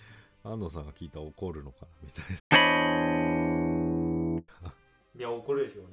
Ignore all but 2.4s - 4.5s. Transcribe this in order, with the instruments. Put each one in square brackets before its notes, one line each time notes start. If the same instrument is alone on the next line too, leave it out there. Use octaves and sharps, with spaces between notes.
[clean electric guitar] E2 D4 C5 C#5 D#5 B5